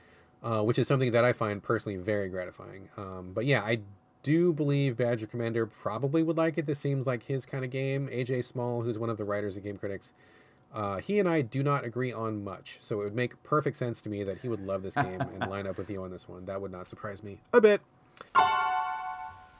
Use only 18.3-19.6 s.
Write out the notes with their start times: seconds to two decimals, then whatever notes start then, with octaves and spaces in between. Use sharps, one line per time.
18.35 F#5 A5 C6 C#6 F6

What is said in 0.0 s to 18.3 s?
uh, which is something that I find personally very gratifying. Um, but yeah, I do believe Badger Commander probably would like it. This seems like his kind of game. AJ Small, who's one of the writers of Game Critics, uh, he and I do not agree on much, so it would make perfect sense to me that he would love this game and line up with you on this one. That would not surprise me a bit.